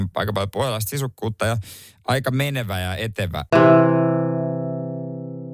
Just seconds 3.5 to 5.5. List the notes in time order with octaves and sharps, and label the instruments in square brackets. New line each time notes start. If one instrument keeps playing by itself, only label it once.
[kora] C3 E3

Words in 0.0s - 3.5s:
on aika paljon puolalaista sisukkuutta ja aika menevä ja etevä.